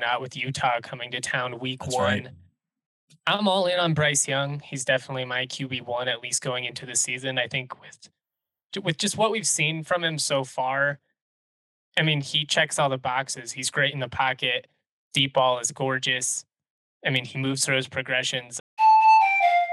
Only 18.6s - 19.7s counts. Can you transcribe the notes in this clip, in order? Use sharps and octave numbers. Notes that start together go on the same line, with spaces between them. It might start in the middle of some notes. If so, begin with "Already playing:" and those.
A5
A5
G5
F5